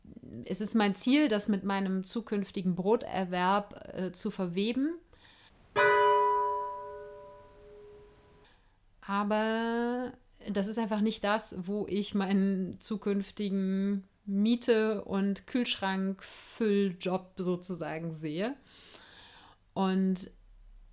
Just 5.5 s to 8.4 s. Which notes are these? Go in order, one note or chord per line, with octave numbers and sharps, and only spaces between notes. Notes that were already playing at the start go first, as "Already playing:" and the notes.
G#4 D5 B5 D#6 F#6